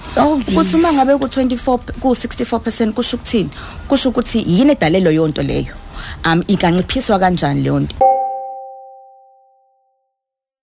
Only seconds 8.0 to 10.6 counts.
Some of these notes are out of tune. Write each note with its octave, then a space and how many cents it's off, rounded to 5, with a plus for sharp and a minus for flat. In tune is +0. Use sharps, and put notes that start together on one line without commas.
C5 +30 G5 +0